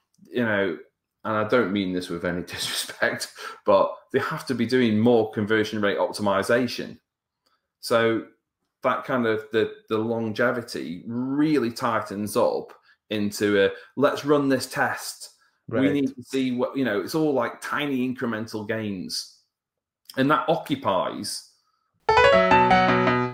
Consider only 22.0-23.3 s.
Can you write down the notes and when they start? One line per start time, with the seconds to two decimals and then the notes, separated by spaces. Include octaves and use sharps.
22.09 A4
22.17 B4
22.24 C#5
22.32 F#3 E5
22.51 B2 A5
22.70 F#3 F#5
22.88 B2
23.07 B2